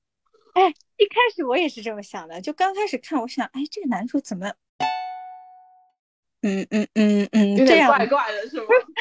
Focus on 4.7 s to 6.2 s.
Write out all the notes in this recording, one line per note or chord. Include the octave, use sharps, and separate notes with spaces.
F#5 A5